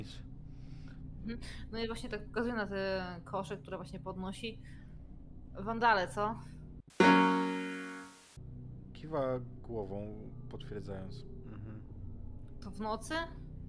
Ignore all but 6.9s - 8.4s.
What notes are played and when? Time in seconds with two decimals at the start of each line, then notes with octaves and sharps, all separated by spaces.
7.00 F#3 A#3 C#4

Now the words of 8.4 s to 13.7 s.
Kiwa głową, potwierdzając. Mhm. To w nocy?